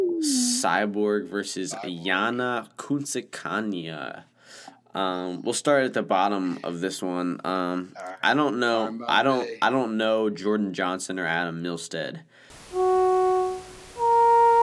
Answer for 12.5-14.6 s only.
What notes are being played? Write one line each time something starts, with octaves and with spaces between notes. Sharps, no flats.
F#4
A#4